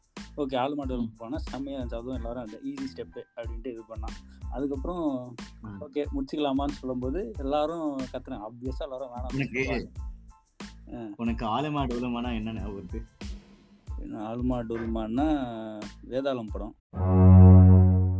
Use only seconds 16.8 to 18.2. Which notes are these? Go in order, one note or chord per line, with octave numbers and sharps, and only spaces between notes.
F#2